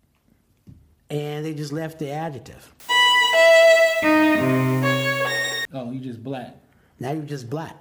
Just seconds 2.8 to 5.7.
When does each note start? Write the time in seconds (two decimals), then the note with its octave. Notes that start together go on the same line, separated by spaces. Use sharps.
2.90 B5
3.35 E5
4.02 D#4
4.39 C3
4.83 C#5
5.27 A#6